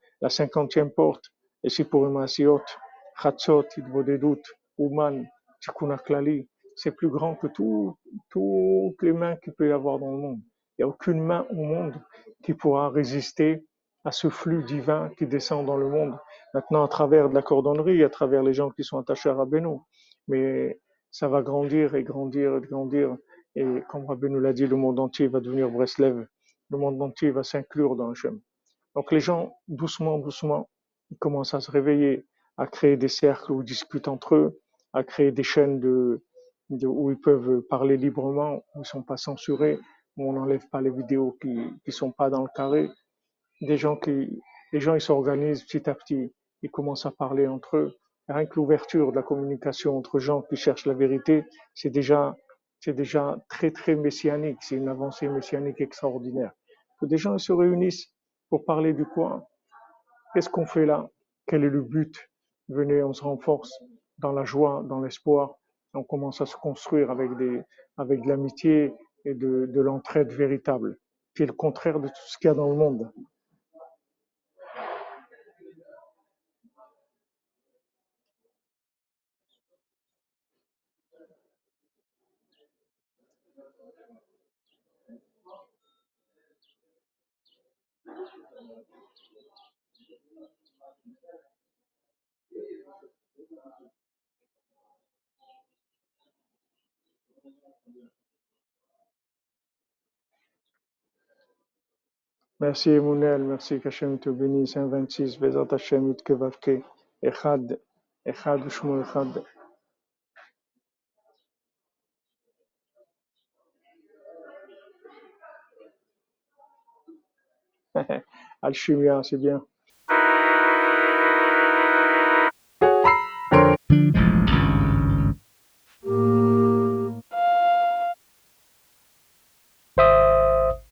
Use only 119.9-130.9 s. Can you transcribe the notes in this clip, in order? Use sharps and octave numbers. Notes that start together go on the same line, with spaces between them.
D#4 E4 F#4 A#4 B4
F#4 G#4 C#5 F#5
A#5 B5 E6 C7
F2 D3 A#4 C#5 C6 D7
D3 F3 D4
E1 A1 F3 G#3
G#1 C#2 G2
A2 A#3 G4
F5
G#1 C5 E5 D#6